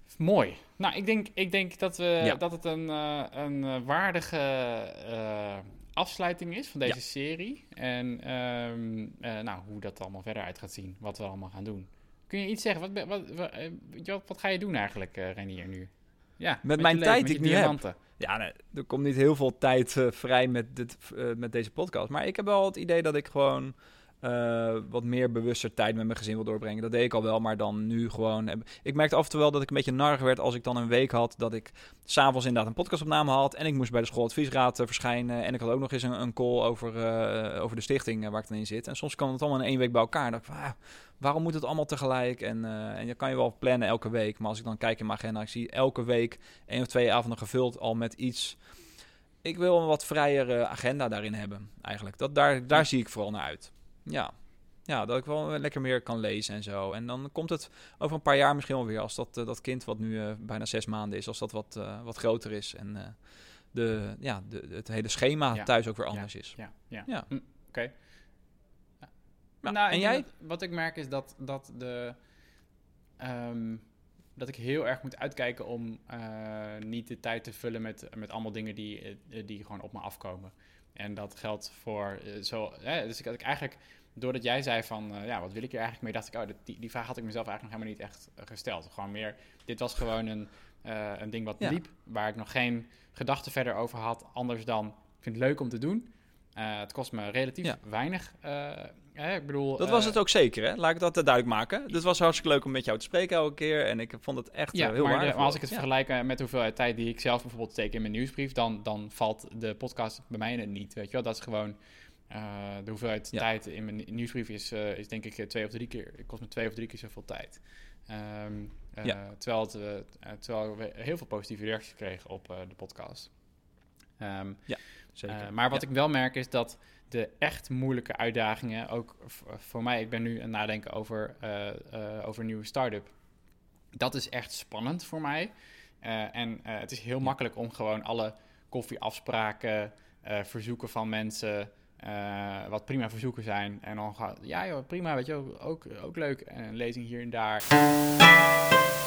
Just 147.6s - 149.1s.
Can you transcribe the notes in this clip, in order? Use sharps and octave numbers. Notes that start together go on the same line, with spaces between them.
D3
B4 D5 E5 G#5
C5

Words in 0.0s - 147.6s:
Mooi. Nou, ik denk, ik denk dat, we, Ja. dat het een, eh, een eh, waardige eh, afsluiting is van deze Ja. serie. En ehm, eh, nou, hoe dat allemaal verder uit gaat zien. Wat we allemaal gaan doen. Kun je iets zeggen? Wat, wat, wat, wat, ga je doen eigenlijk, eh Renier, nu? Ja, mijn je tijd die met ik nu heb. Ja, nee, er komt niet heel veel tijd vrij met, dit, met deze podcast. Maar ik heb wel het idee dat ik gewoon eh, wat meer bewuster tijd met mijn gezin wil doorbrengen. Dat deed ik al wel, maar dan nu gewoon... heb- Ik merkte af en toe wel dat ik een beetje narig werd als ik dan een week had... dat ik s'avonds inderdaad een podcastopname had... en ik moest bij de schooladviesraad eh, verschijnen... en ik had ook nog eens een, een call over, eh, over de stichting eh, waar ik dan in zit. En soms kan het allemaal in één week bij elkaar. Dacht ik ah, waarom moet het allemaal tegelijk? En, eh, en je kan je wel plannen elke week. Maar als ik dan kijk in mijn agenda... ik zie elke week één of twee avonden gevuld al met iets ik wil een wat vrijere agenda daarin hebben, eigenlijk. Dat, daar, daar zie ik vooral naar uit. Ja. ja, dat ik wel lekker meer kan lezen en zo. En dan komt het over een paar jaar misschien wel weer... als dat, eh, dat kind wat nu eh, bijna zes maanden is... als dat wat, eh, wat groter is. En de, ja, de, het hele schema Ja. thuis ook weer anders is. Ja, ja. Ja. Hm, Oké. Nou, en jij? dat- wat ik merk is dat, dat, de, ehm, dat ik heel erg moet uitkijken om niet de tijd te vullen met, met allemaal dingen die, die gewoon op me afkomen. En dat geldt voor eh, zo. Hè, dus ik had ik eigenlijk, doordat jij zei van eh, ja, wat wil ik hier eigenlijk mee, dacht ik, oh, dat, die, die vraag had ik mezelf eigenlijk nog helemaal niet echt eh, gesteld. Gewoon meer, dit was gewoon een, een ding wat Ja. liep, waar ik nog geen gedachten verder over had, anders dan ik vind het leuk om te doen. Eh, het kost me relatief Ja. weinig. eh, hè, ik bedoel, Dat was eh, het ook zeker, hè? Laat ik dat duidelijk maken. Het was hartstikke leuk om met jou te spreken elke keer. En ik vond het echt Ja, heel maar, de- waardevol. maar als ik het Ja. vergelijk met de hoeveelheid tijd die ik zelf bijvoorbeeld steek in mijn nieuwsbrief, dan, dan valt de podcast bij mij niet. Weet je wel, dat is gewoon de hoeveelheid Ja. tijd in mijn nieuwsbrief is, is denk ik twee of drie keer. Het kost me twee of drie keer zoveel tijd. Ehm, eh, Ja. terwijl, het, terwijl we heel veel positieve reacties kregen op de podcast. Ehm, Zeker. eh, maar wat Ja. ik wel merk is dat de echt moeilijke uitdagingen, ook voor mij, ik ben nu aan het nadenken over, eh, eh, over een nieuwe start-up. Dat is echt spannend voor mij. En het is heel makkelijk om gewoon alle koffieafspraken, verzoeken van mensen, wat prima verzoeken zijn. En dan gaat, ja joh, prima, weet je, ook, ook, ook leuk. En een lezing hier en daar.